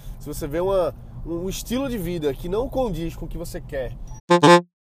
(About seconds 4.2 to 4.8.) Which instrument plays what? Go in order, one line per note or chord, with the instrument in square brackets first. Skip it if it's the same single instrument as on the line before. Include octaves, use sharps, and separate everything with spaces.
[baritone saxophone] F3
D3
F3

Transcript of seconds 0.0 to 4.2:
se você vê uma, um estilo de vida que não condiz com o que você quer,